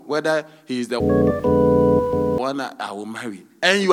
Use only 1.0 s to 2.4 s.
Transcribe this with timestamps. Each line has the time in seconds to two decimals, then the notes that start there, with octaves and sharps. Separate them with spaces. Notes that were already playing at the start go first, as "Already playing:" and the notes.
Already playing: F2 D3 G#3 B3
1.09 C#5
1.27 D5
1.44 F2 D3 G#3 B3 B4
2.13 F2 D3 G#3 B3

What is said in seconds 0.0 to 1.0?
whether he is the